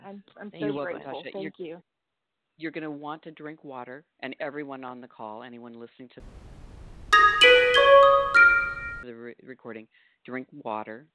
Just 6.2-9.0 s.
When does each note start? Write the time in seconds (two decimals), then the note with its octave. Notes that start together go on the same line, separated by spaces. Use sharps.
7.13 D#6 G#6 A#6 F7
7.41 B4 B6 D7 D#7 F#7
7.74 C#5 C#6 G#6 G7
8.03 D#6
8.35 F6 A#6 D7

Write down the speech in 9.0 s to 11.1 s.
the re- recording, drink water.